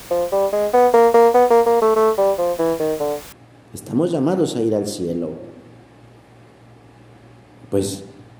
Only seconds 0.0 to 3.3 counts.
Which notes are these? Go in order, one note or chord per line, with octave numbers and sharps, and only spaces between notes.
F3
G3
G#3
B3
A#3
A#3
B3
A#3
A#3
A3
A3
G3
F3
E3
D#3
D3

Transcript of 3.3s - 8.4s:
Estamos llamados a ir al cielo pues